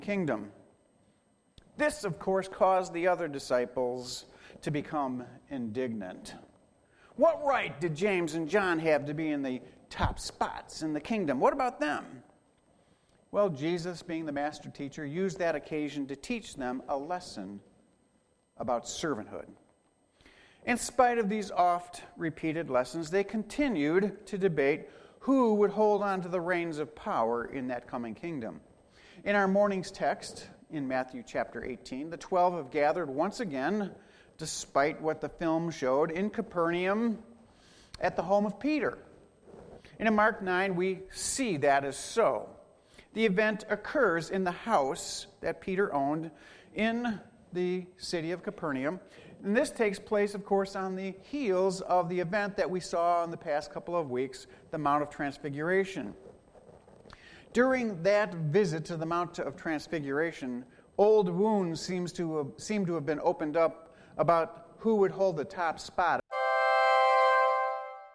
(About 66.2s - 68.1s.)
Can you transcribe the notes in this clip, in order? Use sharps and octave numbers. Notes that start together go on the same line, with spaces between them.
C5 D5 E5 G5